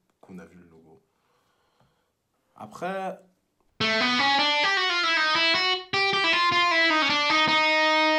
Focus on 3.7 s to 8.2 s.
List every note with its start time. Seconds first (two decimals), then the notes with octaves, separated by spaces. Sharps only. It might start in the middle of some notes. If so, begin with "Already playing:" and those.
3.81 A3
4.01 B3
4.19 C#4
4.39 D4
4.64 G4
4.77 F#4
4.90 F4
5.03 E4
5.17 D#4
5.35 E4
5.55 F#4
5.94 G4
6.13 G4
6.24 E4
6.33 F4
6.52 F4
6.71 E4
6.90 D#4
7.02 C#4
7.10 D4
7.30 D#4
7.48 D#4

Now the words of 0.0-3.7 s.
qu'on a vu le logo. Après,